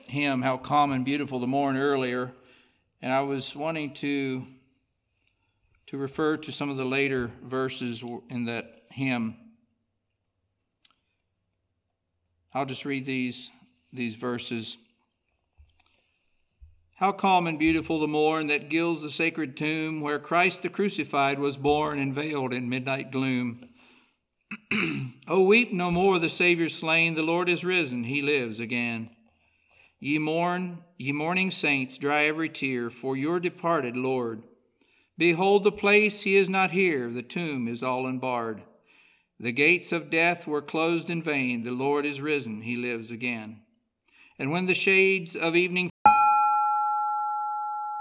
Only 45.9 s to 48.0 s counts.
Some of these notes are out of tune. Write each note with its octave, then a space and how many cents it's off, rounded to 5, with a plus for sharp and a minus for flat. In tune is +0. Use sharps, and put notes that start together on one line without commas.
G#5 +20 E6 +45